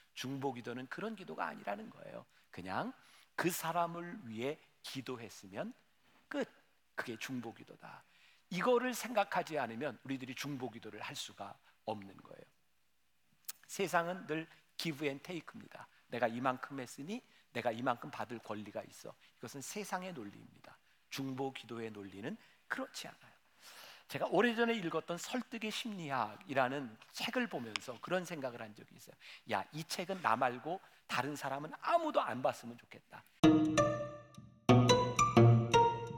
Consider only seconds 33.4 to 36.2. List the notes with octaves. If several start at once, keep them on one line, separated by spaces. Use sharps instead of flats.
D#3
D5
B2
B4
D6
A#2
A#4